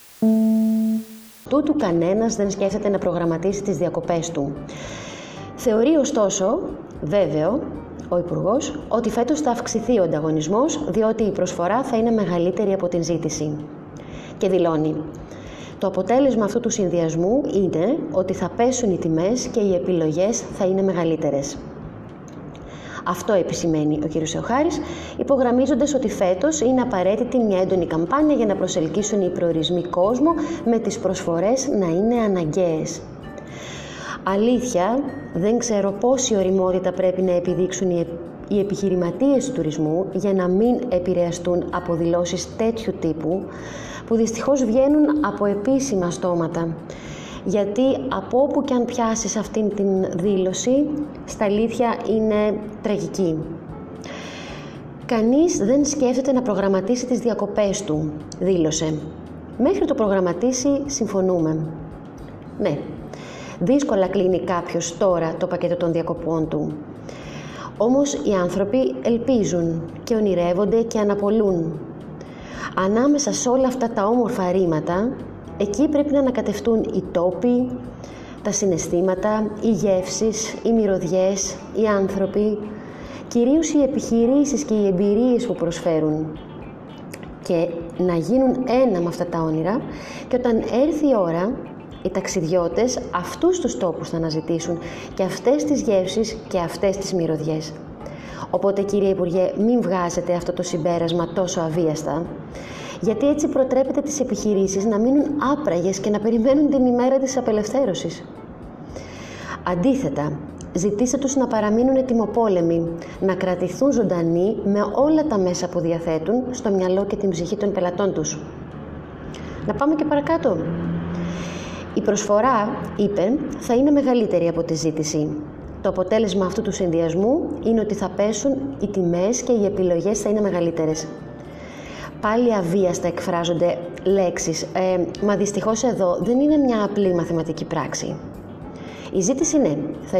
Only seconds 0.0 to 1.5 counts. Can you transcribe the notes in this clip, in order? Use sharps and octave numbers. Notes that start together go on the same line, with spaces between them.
A3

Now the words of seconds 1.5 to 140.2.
τούτου κανένας δεν σκέφτεται να προγραμματίσει τις διακοπές του. Θεωρεί ωστόσο βέβαιο ο Υπουργός ότι φέτος θα αυξηθεί ο ανταγωνισμός διότι η προσφορά θα είναι μεγαλύτερη από την ζήτηση. Και δηλώνει το αποτέλεσμα αυτού του συνδυασμού είναι ότι θα πέσουν οι τιμές και οι επιλογές θα είναι μεγαλύτερες. Αυτό επισημαίνει ο κ. Σεοχάρης, υπογραμμίζοντας ότι φέτος είναι απαραίτητη μια έντονη καμπάνια για να προσελκύσουν οι προορισμοί κόσμο με τις προσφορές να είναι αναγκαίες. Αλήθεια, δεν ξέρω πόση οριμότητα πρέπει να επιδείξουν οι επιχειρηματίες του τουρισμού για να μην επηρεαστούν από δηλώσεις τέτοιου τύπου που δυστυχώς βγαίνουν από επίσημα στόματα. Γιατί από όπου και αν πιάσεις αυτήν την δήλωση, στα αλήθεια είναι τραγική. Κανείς δεν σκέφτεται να προγραμματίσει τις διακοπές του, δήλωσε. Μέχρι το προγραμματίσει συμφωνούμε. Ναι, Δύσκολα κλείνει κάποιος τώρα το πακέτο των διακοπών του. Όμως οι άνθρωποι ελπίζουν και ονειρεύονται και αναπολούν. Ανάμεσα σε όλα αυτά τα όμορφα ρήματα, εκεί πρέπει να ανακατευτούν οι τόποι, τα συναισθήματα, οι γεύσεις, οι μυρωδιές, οι άνθρωποι, κυρίως οι επιχειρήσεις και οι εμπειρίες που προσφέρουν και να γίνουν ένα με αυτά τα όνειρα και όταν έρθει η ώρα οι ταξιδιώτες αυτούς τους τόπους θα αναζητήσουν και αυτές τις γεύσεις και αυτές τις μυρωδιές. Οπότε κύριε Υπουργέ, μην βγάζετε αυτό το συμπέρασμα τόσο αβίαστα, γιατί έτσι προτρέπετε τις επιχειρήσεις να μείνουν άπραγες και να περιμένουν την ημέρα της απελευθέρωσης. Αντίθετα, ζητήστε τους να παραμείνουν ετοιμοπόλεμοι, να κρατηθούν ζωντανοί με όλα τα μέσα που διαθέτουν στο μυαλό και την ψυχή των πελατών τους. Να πάμε και παρακάτω. Η προσφορά, είπε, θα είναι μεγαλύτερη από τη ζήτηση. Το αποτέλεσμα αυτού του συνδυασμού είναι ότι θα πέσουν οι τιμές και οι επιλογές θα είναι μεγαλύτερες. Πάλι αβίαστα εκφράζονται λέξεις, ε, μα δυστυχώς εδώ δεν είναι μια απλή μαθηματική πράξη. Η ζήτηση ναι, θα